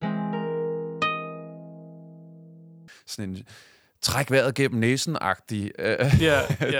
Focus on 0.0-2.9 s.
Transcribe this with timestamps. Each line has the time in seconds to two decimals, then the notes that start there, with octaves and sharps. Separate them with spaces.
0.01 E3 G#3 C4
0.33 A#4
1.02 D#5